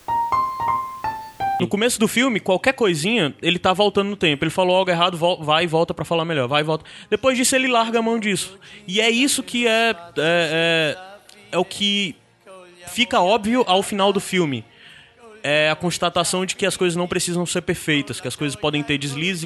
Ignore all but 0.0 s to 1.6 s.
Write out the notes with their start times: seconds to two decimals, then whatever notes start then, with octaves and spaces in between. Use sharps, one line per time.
0.08 A#5
0.32 C6
0.60 A#5
0.68 C6
1.04 A5
1.40 G5